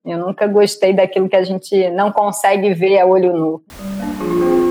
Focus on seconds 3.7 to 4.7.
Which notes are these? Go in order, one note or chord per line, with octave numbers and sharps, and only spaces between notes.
G3
A#3 D4
F3 F4 G#4
F4 G#4
C4 G#4 C5
F4 G#4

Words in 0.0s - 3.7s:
Eu nunca gostei daquilo que a gente não consegue ver a olho nu.